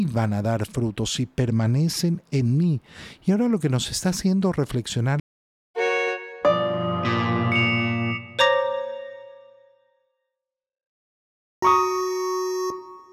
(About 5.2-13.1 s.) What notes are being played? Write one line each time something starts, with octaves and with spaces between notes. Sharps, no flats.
F#4 A#4 C#5
G2 B2 F3 D5 D#6
A#2 D6 D#6 B6
C#7 E7 F7
C5 C#5 A#5 D6 A#6
F#4 A#5 C#6 D#6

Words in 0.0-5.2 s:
van a dar fruto si permanecen en mí. Y ahora lo que nos está haciendo reflexionar